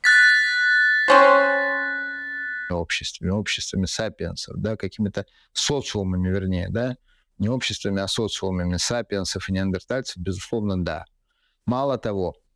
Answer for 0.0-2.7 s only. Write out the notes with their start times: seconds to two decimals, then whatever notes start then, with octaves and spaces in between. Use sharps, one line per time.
0.04 F#6 A6 B6
1.08 C4 C#4 C5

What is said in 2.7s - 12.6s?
обществами, обществами сапиенсов, да, какими-то социумами, вернее, да, не обществами, а социумами сапиенсов и неандертальцев, безусловно, да. Мало того,